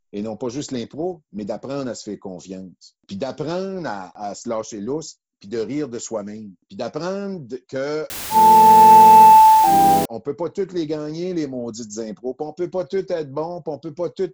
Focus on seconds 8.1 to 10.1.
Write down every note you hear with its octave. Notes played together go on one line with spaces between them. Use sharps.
A#2 F3 A3 A5
G2 E3 G#3 B3 E4 G5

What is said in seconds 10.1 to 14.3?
on peut pas toutes les gagner, les maudites impros. Puis on peut pas tout être bon, puis on peut pas tout